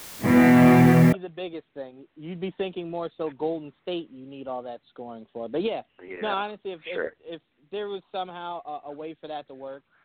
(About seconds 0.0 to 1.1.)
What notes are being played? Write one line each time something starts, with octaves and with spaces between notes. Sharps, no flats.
B2 E3